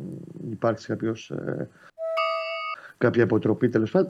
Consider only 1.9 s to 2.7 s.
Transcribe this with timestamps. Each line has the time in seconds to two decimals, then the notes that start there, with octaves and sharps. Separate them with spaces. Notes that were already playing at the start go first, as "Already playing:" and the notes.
1.99 E5
2.17 D6 D#6 C#7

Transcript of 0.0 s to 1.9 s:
υπάρξει κάποιος, ε,